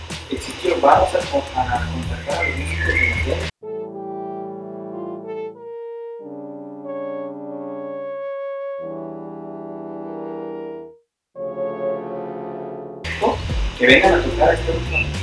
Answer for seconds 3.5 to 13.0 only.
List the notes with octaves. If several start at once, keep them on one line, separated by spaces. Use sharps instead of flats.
A2 E3 G3 A4
G4
F4
A4
A#4
C#3 G3 D4
C#5
C#5
E2 E3 G3 D4
A#4
D2 C#3 F3 A3 C#5